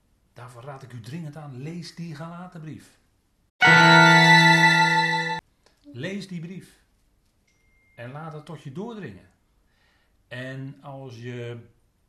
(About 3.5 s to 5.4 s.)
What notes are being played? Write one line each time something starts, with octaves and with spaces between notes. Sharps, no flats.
E3 A#4 F#5 A5 B6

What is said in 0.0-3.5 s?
daarvoor raad ik u dringend aan, lees die Galatenbrief.